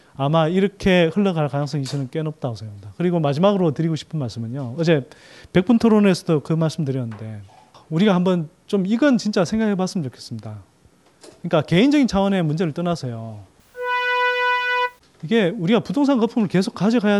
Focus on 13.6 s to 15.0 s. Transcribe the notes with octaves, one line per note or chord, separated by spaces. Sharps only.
B4